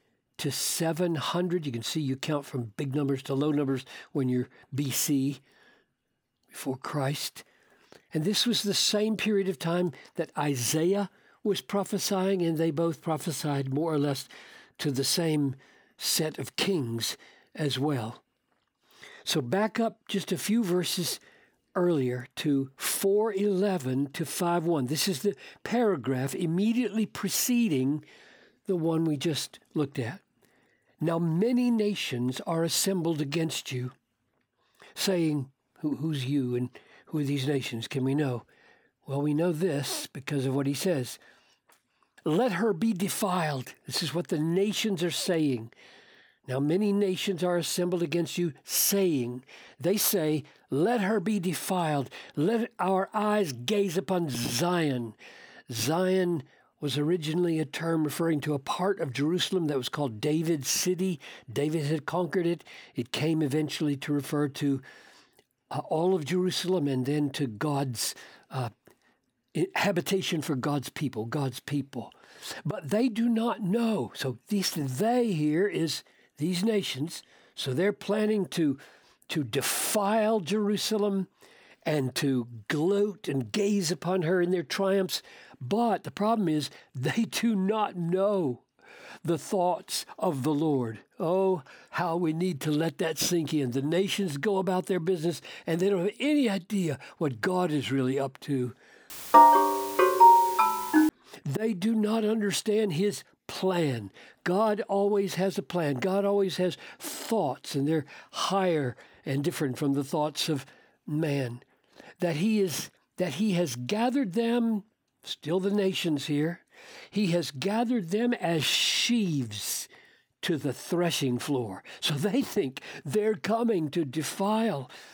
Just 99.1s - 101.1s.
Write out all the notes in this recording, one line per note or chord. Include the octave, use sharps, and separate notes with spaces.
D4 B4 C5 E5 A#5 D6
G4 C#5
F#4 G4 A4 C5 C#5
A#5
A5 B5 E6
C#4 D#4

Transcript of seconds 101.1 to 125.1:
They do not understand His plan. God always has a plan. God always has thoughts, and they're higher and different from the thoughts of man. That he is that he has gathered them, still the nations here. He has gathered them as sheaves to the threshing floor. So they think they're coming to defile